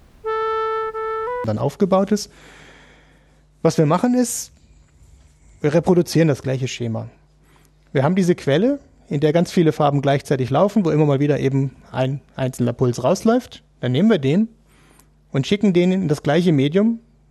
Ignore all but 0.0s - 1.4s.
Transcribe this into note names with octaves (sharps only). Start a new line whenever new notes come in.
A4
A4
B4